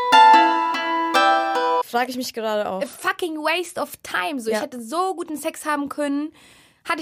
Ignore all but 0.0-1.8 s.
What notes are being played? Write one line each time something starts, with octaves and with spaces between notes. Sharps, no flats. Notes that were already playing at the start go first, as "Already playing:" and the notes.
Already playing: B4
F5 A5
E4
E4
D5 E5 G5
B4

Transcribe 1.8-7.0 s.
frage ich mich gerade auch. a fucking waste of time. So, Ja. ich hätte so guten Sex haben können, hatte